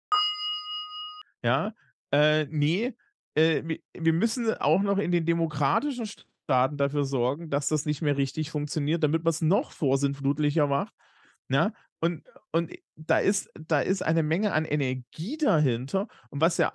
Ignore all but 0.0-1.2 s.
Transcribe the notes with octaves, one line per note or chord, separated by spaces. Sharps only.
D#6